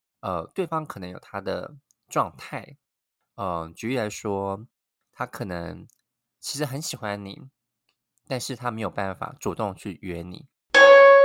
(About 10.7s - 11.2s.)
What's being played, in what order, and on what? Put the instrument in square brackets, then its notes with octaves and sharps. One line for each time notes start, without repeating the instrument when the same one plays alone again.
[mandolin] C#5